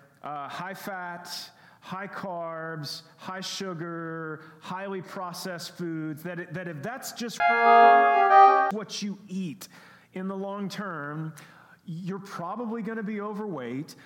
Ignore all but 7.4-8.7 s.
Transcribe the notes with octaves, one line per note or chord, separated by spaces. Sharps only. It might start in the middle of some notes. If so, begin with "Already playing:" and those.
Already playing: F5 G#5
A#3
G#4
C#4
C#4
G4
G4 D#5 G5
C#4